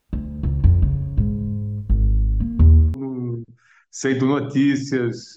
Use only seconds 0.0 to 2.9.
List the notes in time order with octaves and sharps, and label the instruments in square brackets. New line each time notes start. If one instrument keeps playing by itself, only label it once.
[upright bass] D2
C#2
F2
C#3
G#2
G#1
A#3
D#2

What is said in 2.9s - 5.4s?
no sendo notícias,